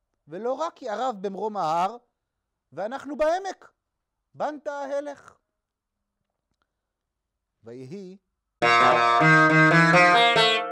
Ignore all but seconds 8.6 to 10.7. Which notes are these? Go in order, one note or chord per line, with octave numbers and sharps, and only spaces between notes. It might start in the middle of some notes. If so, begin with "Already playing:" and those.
A#2
B2
A#2
D#3
D#3
E3
F3
A#3
A3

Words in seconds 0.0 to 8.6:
ולא רק יערב במרום ההר, ואנחנו בעמק. בנת ההלך. ויהי